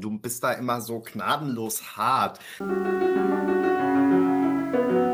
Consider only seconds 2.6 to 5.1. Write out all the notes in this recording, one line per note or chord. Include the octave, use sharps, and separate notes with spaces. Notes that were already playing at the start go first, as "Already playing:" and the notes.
Already playing: G3
F#4
F#4
F#4
G3
D4
F#4
F#4
C#3
C#3
F#3
C#3
E4
E4
B3
F#3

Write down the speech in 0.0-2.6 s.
Du bist da immer so gnadenlos hart.